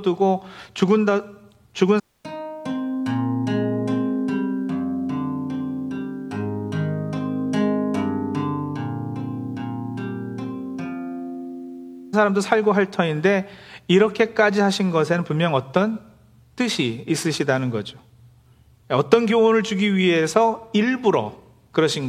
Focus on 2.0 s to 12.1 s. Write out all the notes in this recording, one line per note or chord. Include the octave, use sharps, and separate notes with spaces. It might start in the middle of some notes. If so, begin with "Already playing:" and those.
D#4
C4
A#2
G#3
C4
G3
F2
D3
C4
G3
G#2
D#3
C4
G#3
G2
D3
A#2
C4
A#2
G3
C4
F3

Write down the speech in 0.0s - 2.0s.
뜨고 죽은, 죽은